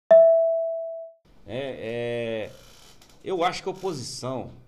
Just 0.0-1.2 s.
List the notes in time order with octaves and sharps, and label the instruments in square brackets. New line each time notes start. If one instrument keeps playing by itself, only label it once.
[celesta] E5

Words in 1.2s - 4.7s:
é, é, eu acho que a oposição